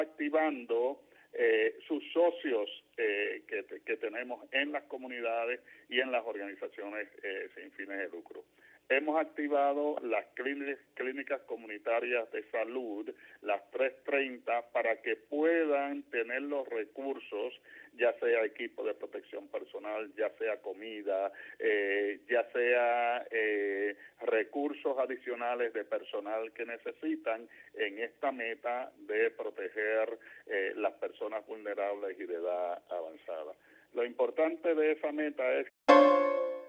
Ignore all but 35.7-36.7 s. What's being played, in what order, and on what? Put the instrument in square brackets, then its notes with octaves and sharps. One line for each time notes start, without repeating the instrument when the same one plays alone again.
[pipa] D4 F4 C5 C#5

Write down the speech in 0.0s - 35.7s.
activando eh, sus socios eh, que, que, tenemos en las comunidades y en las organizaciones eh, sin fines de lucro. Hemos activado las clínicas comunitarias de salud, las 330, para que puedan tener los recursos, ya sea equipo de protección personal, ya sea comida, eh, ya sea eh, recursos adicionales de personal que necesitan en esta meta de proteger eh, las personas vulnerables y de edad avanzada. Lo importante de esa meta es